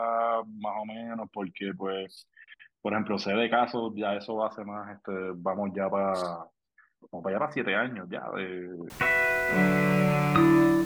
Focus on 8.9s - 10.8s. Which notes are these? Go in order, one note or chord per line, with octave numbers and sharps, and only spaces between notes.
F#4 B4 E5
D3 F#3
E4 D5 D#6